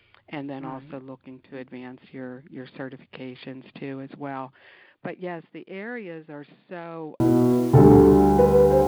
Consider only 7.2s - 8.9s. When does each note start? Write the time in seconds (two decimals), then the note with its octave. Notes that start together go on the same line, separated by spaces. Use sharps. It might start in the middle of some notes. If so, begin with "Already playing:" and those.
Already playing: B2 E4
7.73 D2 D3 G3 A4
8.38 B4
8.71 C5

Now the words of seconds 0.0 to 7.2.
and then mm-hmm. also looking to advance your your certifications too as well but yes, the areas are so.